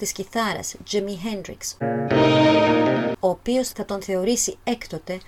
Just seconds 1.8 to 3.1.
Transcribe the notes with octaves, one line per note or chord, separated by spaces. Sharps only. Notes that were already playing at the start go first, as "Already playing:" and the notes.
Already playing: A#2 C#3
A2 C3 D#4 A#4 D#5
A2
A#2
C3
A#2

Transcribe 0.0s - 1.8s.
της κιθάρας Jimi Hendrix,